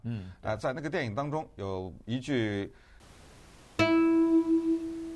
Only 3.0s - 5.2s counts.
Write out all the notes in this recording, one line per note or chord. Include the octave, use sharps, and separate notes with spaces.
E4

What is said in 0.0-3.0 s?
嗯，呃，在那个电影当中有一句